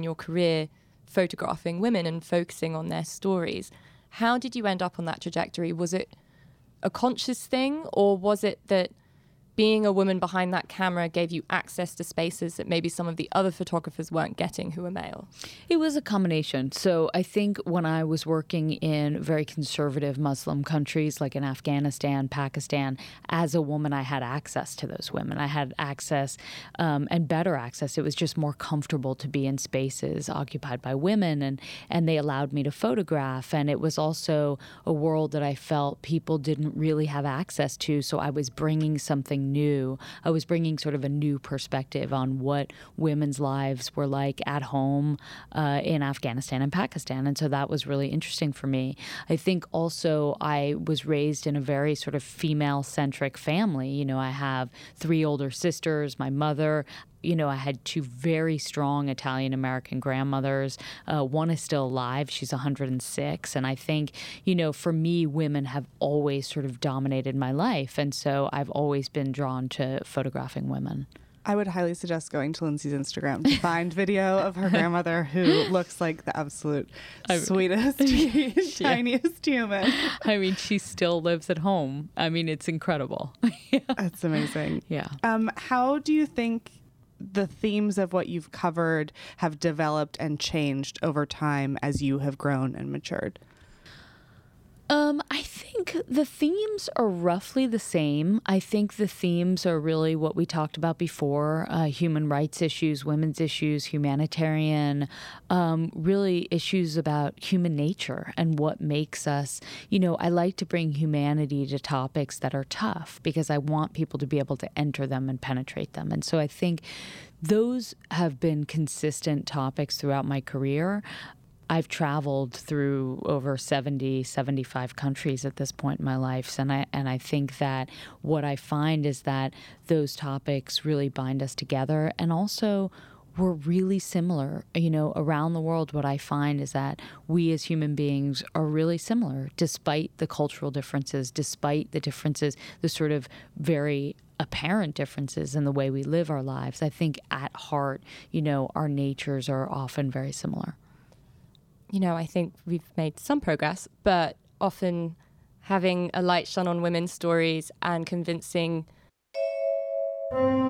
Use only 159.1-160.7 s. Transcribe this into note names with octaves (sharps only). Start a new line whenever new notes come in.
C#5 E5
C4